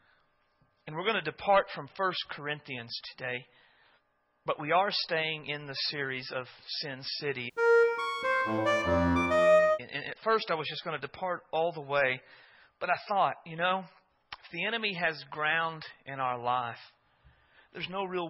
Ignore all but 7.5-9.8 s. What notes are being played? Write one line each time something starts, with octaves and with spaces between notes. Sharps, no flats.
A#4
C#6
C5
A2
D5
F2
D6
D#5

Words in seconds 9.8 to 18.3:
And at first, I was just going to depart all the way, but I thought, you know, if the enemy has ground in our life, there's no real